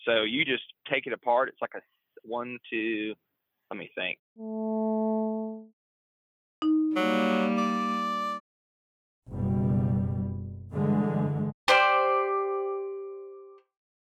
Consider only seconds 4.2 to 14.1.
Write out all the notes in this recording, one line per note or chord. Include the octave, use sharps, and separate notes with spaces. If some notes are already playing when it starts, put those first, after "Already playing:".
A3
D#4
F#3 G3 A#3
D5
F#1 B2 G3
G2 D3 E3 G#3
G4 C5 D5 F6